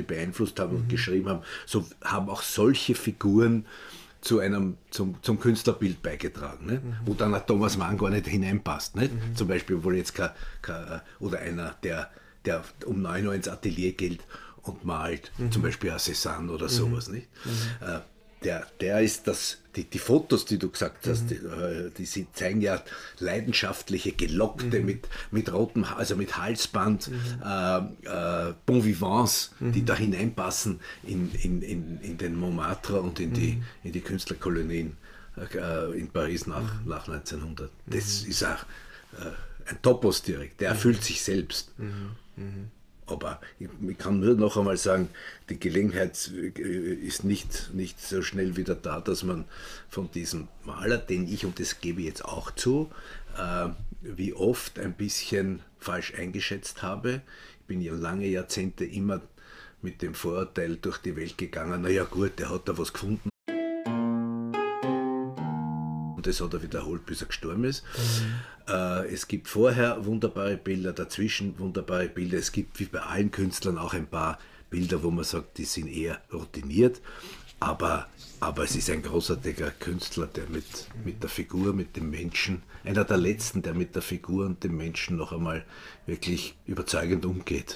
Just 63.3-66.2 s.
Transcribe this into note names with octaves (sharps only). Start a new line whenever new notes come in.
E4
A#2
G#4
C3
D#2